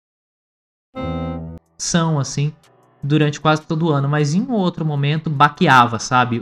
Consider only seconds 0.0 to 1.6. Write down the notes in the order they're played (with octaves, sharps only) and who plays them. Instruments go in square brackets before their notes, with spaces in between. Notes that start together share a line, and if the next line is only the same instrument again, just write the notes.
[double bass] E2 [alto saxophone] C4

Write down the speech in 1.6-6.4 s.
são, assim, durante quase todo o ano, mas em um outro momento baqueava, sabe?